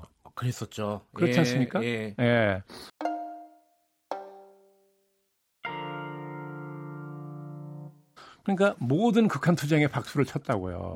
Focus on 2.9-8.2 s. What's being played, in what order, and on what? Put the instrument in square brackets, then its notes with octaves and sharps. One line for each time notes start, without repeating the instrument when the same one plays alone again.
[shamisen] D#4 F5
G3
[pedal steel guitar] D3 F3 A#4 F5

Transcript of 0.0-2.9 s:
그랬었죠. 그렇지 예, 않습니까? 예. 예.